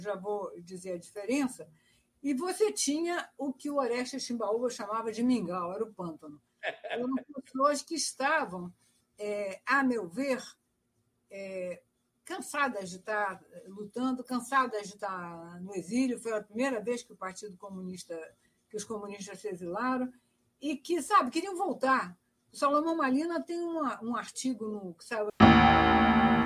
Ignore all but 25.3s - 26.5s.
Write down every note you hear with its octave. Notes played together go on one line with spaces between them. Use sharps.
A1 D#2